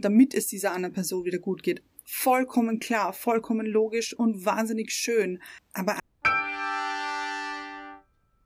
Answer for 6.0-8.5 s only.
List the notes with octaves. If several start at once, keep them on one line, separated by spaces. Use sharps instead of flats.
D4 G4 E6 G6 D7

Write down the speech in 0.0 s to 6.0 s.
damit es dieser anderen Person wieder gut geht vollkommen klar, vollkommen logisch und wahnsinnig schön. Aber